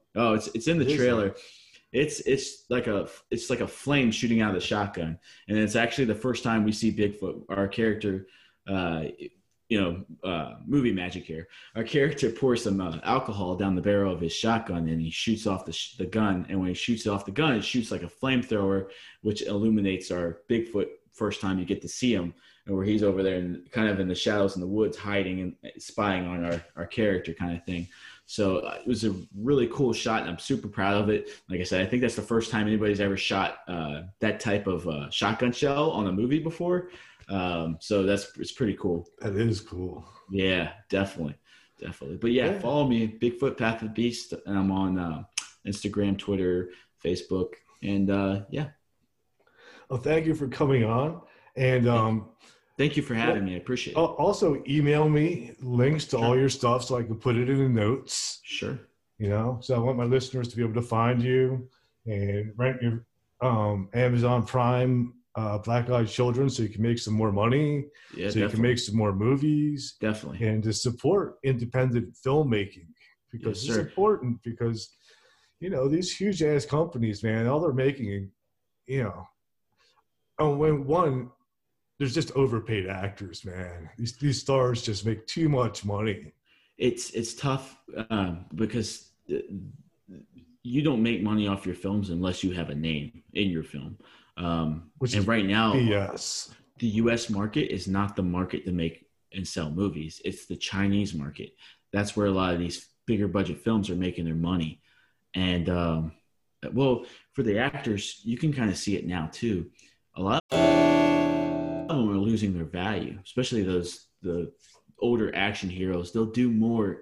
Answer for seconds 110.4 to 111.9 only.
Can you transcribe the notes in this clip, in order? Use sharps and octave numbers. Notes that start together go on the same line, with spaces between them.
E2 C3 D4 C#5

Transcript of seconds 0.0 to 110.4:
Oh, it's it's in the trailer. It's it's like a it's like a flame shooting out of the shotgun, and it's actually the first time we see Bigfoot. Our character uh, you know, uh, movie magic here. Our character pours some uh, alcohol down the barrel of his shotgun and he shoots off the, sh- the gun. And when he shoots off the gun, it shoots like a flamethrower, which illuminates our Bigfoot first time you get to see him. And where he's over there and kind of in the shadows in the woods, hiding and spying on our, our character kind of thing. So uh, it was a really cool shot, and I'm super proud of it. Like I said, I think that's the first time anybody's ever shot uh, that type of uh, shotgun shell on a movie before. Um, so that's it's pretty cool. That is cool. Yeah, definitely, definitely. But yeah, yeah. follow me, Bigfoot Path of the Beast, and I'm on uh, Instagram, Twitter, Facebook, and uh, yeah. Well, thank you for coming on, and um, thank you for having well, me. I appreciate it. Also, email me links to sure. all your stuff so I can put it in the notes. Sure. You know, so I want my listeners to be able to find you and rent your um, Amazon Prime uh, Black Eyed Children so you can make some more money, yeah, so definitely. you can make some more movies, definitely, and to support independent filmmaking because yes, it's important because you know these huge ass companies, man, all they're making, you know, oh, when one there's just overpaid actors, man. These these stars just make too much money. It's it's tough um, because you don't make money off your films unless you have a name in your film. Um, Which and right now, yes, the U.S. market is not the market to make and sell movies. It's the Chinese market. That's where a lot of these bigger budget films are making their money. And um, well, for the actors, you can kind of see it now too. A lot